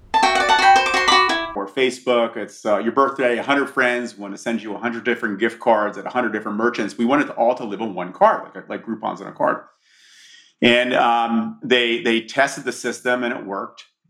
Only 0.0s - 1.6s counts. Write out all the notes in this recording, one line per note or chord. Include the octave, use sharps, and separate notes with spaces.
A5
F#4 E5 G5
F#5
D5
F#5 A5
F#4 G5 B5
C5
D6
F#4 C6
F#4 B5 D6
E4